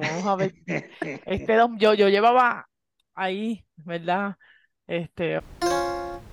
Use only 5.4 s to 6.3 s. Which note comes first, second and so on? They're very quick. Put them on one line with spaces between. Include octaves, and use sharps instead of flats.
F4 C5 C#4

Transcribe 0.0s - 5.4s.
Vamos a ver. este, yo, yo llevaba ahí, ¿verdad? Este,